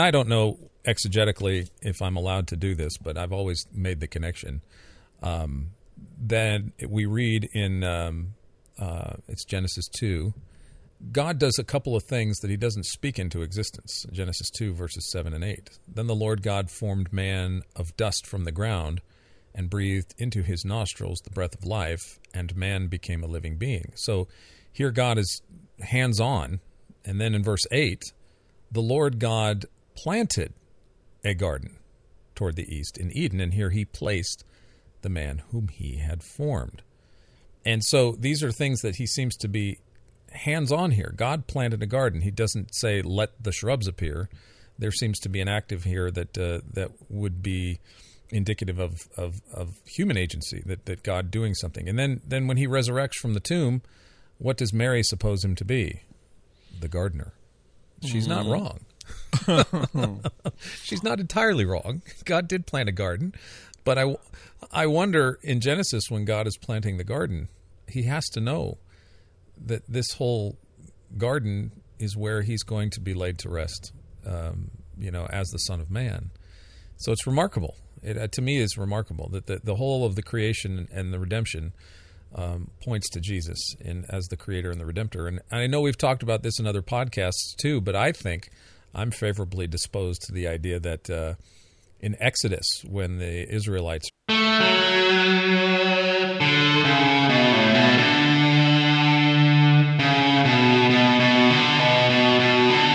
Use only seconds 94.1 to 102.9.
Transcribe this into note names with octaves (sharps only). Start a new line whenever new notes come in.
A3
F#3
D3
C#3
B2
A2
B2
D3
C#3
B2
B2
B2
D3
B2
B2
B2
D3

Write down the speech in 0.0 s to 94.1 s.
I don't know exegetically if I'm allowed to do this, but I've always made the connection. Um, then we read in um, uh, it's Genesis two. God does a couple of things that He doesn't speak into existence. Genesis two verses seven and eight. Then the Lord God formed man of dust from the ground, and breathed into his nostrils the breath of life, and man became a living being. So here God is hands on, and then in verse eight the Lord God planted a garden toward the east in Eden, and here he placed the man whom he had formed. And so these are things that he seems to be hands on here. God planted a garden. He doesn't say let the shrubs appear. There seems to be an active here that uh, that would be indicative of, of, of human agency, that, that God doing something. And then then when he resurrects from the tomb, what does Mary suppose him to be? The gardener. She's not wrong. She's not entirely wrong. God did plant a garden, but I, I wonder in Genesis when God is planting the garden, he has to know that this whole garden is where he's going to be laid to rest, um, you know, as the Son of Man. So it's remarkable. It, uh, to me, is remarkable that the, the whole of the creation and the redemption um, points to Jesus in as the Creator and the Redemptor. And I know we've talked about this in other podcasts too, but I think I'm favorably disposed to the idea that uh, in Exodus, when the Israelites